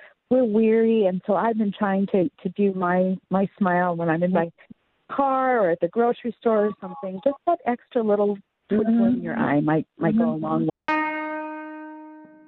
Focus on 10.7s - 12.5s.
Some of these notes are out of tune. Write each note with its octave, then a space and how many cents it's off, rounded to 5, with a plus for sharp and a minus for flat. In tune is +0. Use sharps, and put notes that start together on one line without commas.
D#4 -15